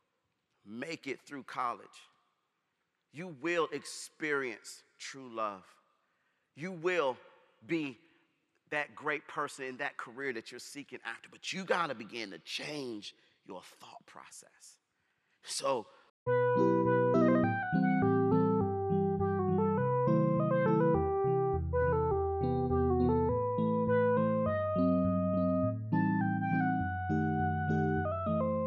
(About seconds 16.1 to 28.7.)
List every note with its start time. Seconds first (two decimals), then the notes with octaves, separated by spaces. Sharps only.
16.26 B2 B4
16.56 F#3 B3 E4 G4
16.85 B2 B4
17.14 F#3 B3 E4 G4 E5
17.21 D#5
17.28 C5
17.35 D#5
17.43 A2 G5
17.63 F#5
17.72 E3 G3 C4
17.82 F#5
18.02 A2 G4
18.31 E3 G3 C4 A4
18.61 G2 G4
18.90 E3 G3
19.19 G2 G4
19.39 F#4
19.48 E3 G3
19.58 A4
19.78 C3 B4
20.07 D#3 F#3 A3 E4 C5
20.37 C3 D#5
20.51 C5
20.65 D#3 F#3 A3 E4 A4
20.80 B4
20.94 E2 G4
21.24 C3 E3
21.53 E2
21.73 B4
21.82 C3 E3
21.93 A4
22.11 E2 G4
22.41 C3 E3 B3
22.70 E2 G4
22.90 F#4
23.00 C3 E3 B3
23.09 A4
23.29 A2 B4
23.58 E3 A3
23.87 A2 B4
24.17 E3 A3 C5
24.46 G2 D#5
24.76 F#3 C4
25.04 G2
25.34 F#3 C4
25.63 A2
25.92 E3 G3 C4 D#4 A5
26.21 A2 G5
26.41 G5
26.50 E3 G3 C4 D#4
26.61 F#5
26.80 F#2
27.09 D#3 A3 D#4 G4
27.39 F#2
27.68 D#3 A3 D#4 G4
27.97 F#2
28.05 D#5
28.12 E5
28.26 E3 A3 D#5
28.41 C5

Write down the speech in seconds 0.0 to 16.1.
make it through college. You will experience true love. You will be that great person in that career that you're seeking after, but you got to begin to change your thought process. So,